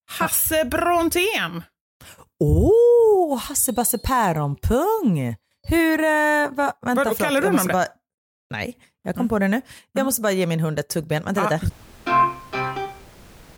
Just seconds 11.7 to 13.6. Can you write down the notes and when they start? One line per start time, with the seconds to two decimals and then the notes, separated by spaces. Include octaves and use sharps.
12.06 C3 A3 C4 F4
12.53 C3 G3 C4 G4
12.76 G4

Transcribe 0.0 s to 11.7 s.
Hasse Brontén. Åh, oh, Hasse Basse Päronpung! Hur... Eh, va, vänta, förlåt, kallar du honom det? bara, Nej, jag kom på det nu. Jag måste bara ge min hund ett tuggben. Vänta Ja, lite.